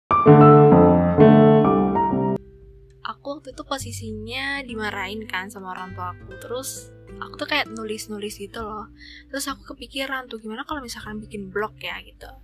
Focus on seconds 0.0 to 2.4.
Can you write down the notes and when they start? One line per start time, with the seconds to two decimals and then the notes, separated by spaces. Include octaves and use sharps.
0.11 D6
0.26 D3 A3
0.41 E6
0.72 F2
1.18 D3 A3
1.64 C2 D6
1.95 A#5
2.11 C3 G3